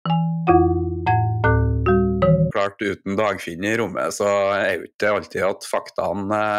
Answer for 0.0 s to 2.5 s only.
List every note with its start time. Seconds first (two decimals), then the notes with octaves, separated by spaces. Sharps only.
0.06 E3 G#5
0.47 F2 E4 F4 F#5
1.07 A2 F#5 G#6
1.44 D2 A2 A4 D6 F#6
1.86 G3 F#4
2.22 D#3 E3 C#5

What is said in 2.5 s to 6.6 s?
klart, uten Dagfinn i rommet, så er jo ikke alltid at faktaene